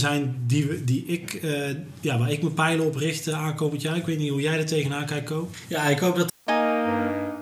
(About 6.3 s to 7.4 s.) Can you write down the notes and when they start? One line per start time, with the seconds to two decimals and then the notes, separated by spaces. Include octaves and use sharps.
6.48 A#3 D#4 D#5 G#5
6.85 G2